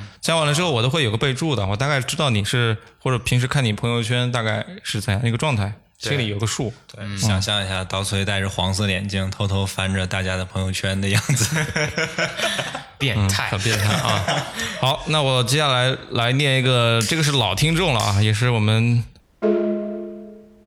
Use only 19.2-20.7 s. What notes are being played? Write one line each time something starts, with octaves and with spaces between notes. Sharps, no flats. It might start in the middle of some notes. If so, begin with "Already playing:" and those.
G#3 F4 G#4 A4 D#5 E5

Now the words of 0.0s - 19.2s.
加完了之后，我都会有个备注的，我大概知道你是或者平时看你朋友圈大概是怎样一个状态，心里有个数。对，想象一下，刀崔戴着黄色眼镜，偷偷翻着大家的朋友圈的样子。变态很变态啊！好，那我接下来来念一个，这个是老听众了啊，也是我们